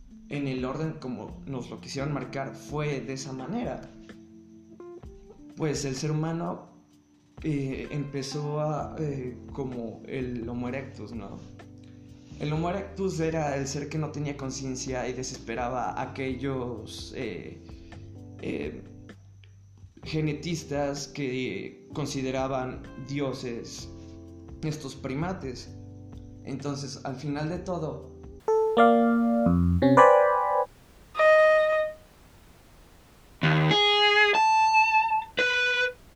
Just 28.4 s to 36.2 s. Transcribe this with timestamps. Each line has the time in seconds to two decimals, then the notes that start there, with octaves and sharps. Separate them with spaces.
28.48 A4
28.77 A#3 D5 F5
29.46 F2
29.82 C3 C#4
29.97 B4 C5 D5 G5 G#5 B5
31.16 D#5
33.43 D#2
33.71 G#4
34.35 A5
35.39 B4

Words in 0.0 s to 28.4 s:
en el orden como nos lo quisieron marcar fue de esa manera. Pues el ser humano eh, empezó a, eh, como el Homo erectus, ¿no? El Homo erectus era el ser que no tenía conciencia y desesperaba a aquellos eh, genetistas que consideraban dioses estos primates. Entonces, al final de todo,